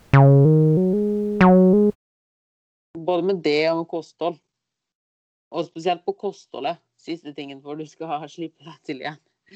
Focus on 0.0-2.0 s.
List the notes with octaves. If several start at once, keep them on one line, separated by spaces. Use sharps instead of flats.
C#3
D#3
F#3
G#3
F#3
G#3